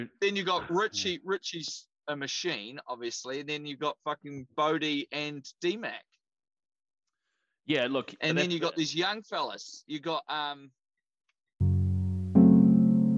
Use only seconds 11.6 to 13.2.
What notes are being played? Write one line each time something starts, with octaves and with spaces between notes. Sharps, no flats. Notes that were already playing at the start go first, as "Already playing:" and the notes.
Already playing: F#2 C#3 F#3
C#3 F#3 A3 C4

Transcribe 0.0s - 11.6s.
got then you got Richie. Richie's a machine, obviously, and then you've got fucking Bodie and DMAC. yeah, look, and then you got these young fellas. You got um,